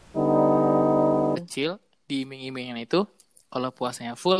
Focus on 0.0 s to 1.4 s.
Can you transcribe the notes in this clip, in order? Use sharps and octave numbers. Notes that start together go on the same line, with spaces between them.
D3 G3 B3 D#4